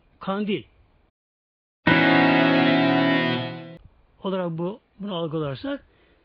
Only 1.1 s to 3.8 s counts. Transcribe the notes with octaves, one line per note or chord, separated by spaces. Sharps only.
B2 E3 C#4 D#4 C5 E5 F#5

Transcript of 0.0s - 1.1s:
kandil